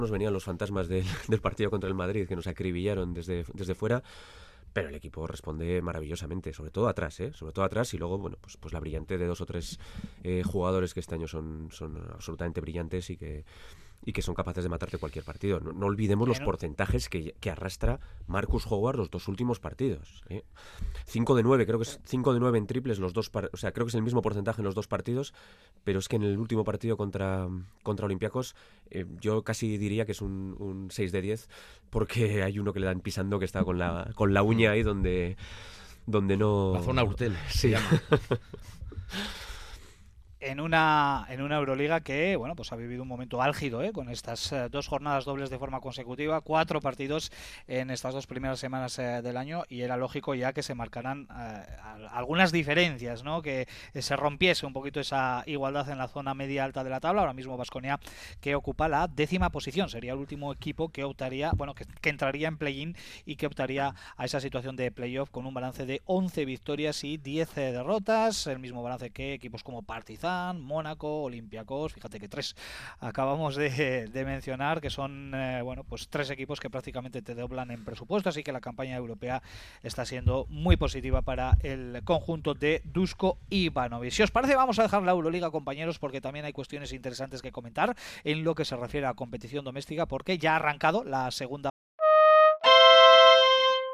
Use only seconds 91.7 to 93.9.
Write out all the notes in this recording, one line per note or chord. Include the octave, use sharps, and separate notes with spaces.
D#5
C5 E5 C6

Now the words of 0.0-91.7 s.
Nos venían los fantasmas del partido contra el Madrid que nos acribillaron desde, desde fuera pero el equipo responde maravillosamente, sobre todo atrás, ¿eh? sobre todo atrás y luego, bueno, pues, pues la brillante de dos o tres eh, jugadores que este año son, son absolutamente brillantes y que, y que son capaces de matarte cualquier partido. No, olvidemos los porcentajes que, arrastra Marcus Howard los dos últimos partidos. 5 ¿eh? de 9, creo que es 5 de 9 en triples los dos, o sea, creo que es el mismo porcentaje en los dos partidos, pero es que en el último partido contra, contra Olympiacos eh, yo casi diría que es un, un 6 de 10 porque hay uno que le dan pisando que está con la, con la uña ahí donde, donde no... La zona Urtel se llama. en una, en una Euroliga que bueno pues ha vivido un momento álgido ¿eh? con estas eh, dos jornadas dobles de forma consecutiva, cuatro partidos en estas dos primeras semanas eh, del año y era lógico ya que se marcaran algunas diferencias, ¿no? que se rompiese un poquito esa igualdad en la zona media alta de la tabla. Ahora mismo Vasconia que ocupa la décima posición, sería el último equipo que optaría, bueno, que, que entraría en play-in y que optaría a esa situación de playoff con un balance de 11 victorias y 10 derrotas, el mismo balance que equipos como Partizan Mónaco, Olympiacos, fíjate que tres acabamos de, mencionar, que son eh, bueno pues tres equipos que prácticamente te doblan en presupuesto, así que la campaña europea está siendo muy positiva para el conjunto de Dusko Ivanovic. Si os parece, vamos a dejar la Euroliga, compañeros, porque también hay cuestiones interesantes que comentar en lo que se refiere a competición doméstica, porque ya ha arrancado la segunda